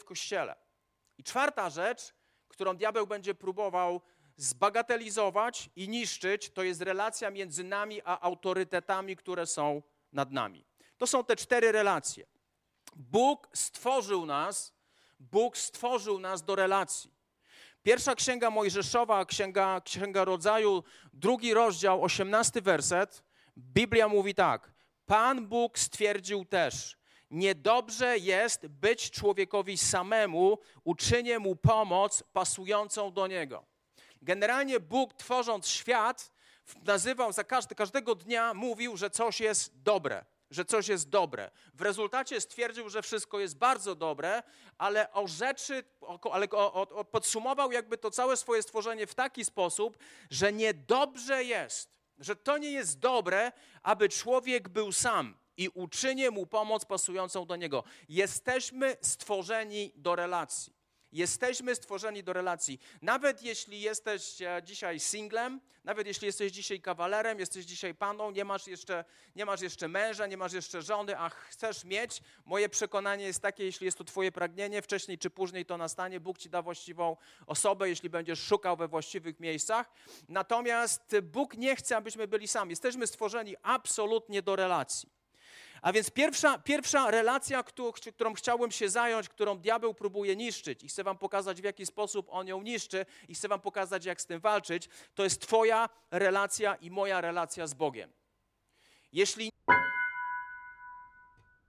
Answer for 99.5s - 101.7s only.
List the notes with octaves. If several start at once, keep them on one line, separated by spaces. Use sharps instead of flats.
B5 F#6 G#6 C7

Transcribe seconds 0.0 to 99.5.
w kościele. I czwarta rzecz, którą diabeł będzie próbował zbagatelizować i niszczyć, to jest relacja między nami a autorytetami, które są nad nami. To są te cztery relacje. Bóg stworzył nas Bóg stworzył nas do relacji. Pierwsza księga Mojżeszowa, księga, księga rodzaju, drugi rozdział, osiemnasty werset. Biblia mówi tak. Pan Bóg stwierdził też, niedobrze jest być człowiekowi samemu, uczynię mu pomoc pasującą do niego. Generalnie Bóg tworząc świat, nazywał za każdy, każdego dnia mówił, że coś jest dobre że coś jest dobre. W rezultacie stwierdził, że wszystko jest bardzo dobre, ale o rzeczy, ale podsumował jakby to całe swoje stworzenie w taki sposób, że niedobrze jest, że to nie jest dobre, aby człowiek był sam i uczynię mu pomoc pasującą do niego. Jesteśmy stworzeni do relacji. Jesteśmy stworzeni do relacji. Nawet jeśli jesteś e, dzisiaj singlem, nawet jeśli jesteś dzisiaj kawalerem, jesteś dzisiaj paną, nie masz jeszcze, nie masz jeszcze męża, nie masz jeszcze żony, a chcesz mieć, moje przekonanie jest takie, jeśli jest to twoje pragnienie, wcześniej czy później to nastanie, Bóg ci da właściwą osobę, jeśli będziesz szukał we właściwych miejscach. Natomiast Bóg nie chce, abyśmy byli sami. Jesteśmy stworzeni absolutnie do relacji. A więc pierwsza, pierwsza relacja, którą chciałbym się zająć, którą diabeł próbuje niszczyć i chcę wam pokazać, w jaki sposób on ją niszczy i chcę wam pokazać, jak z tym walczyć, to jest twoja relacja i moja relacja z Bogiem. Jeśli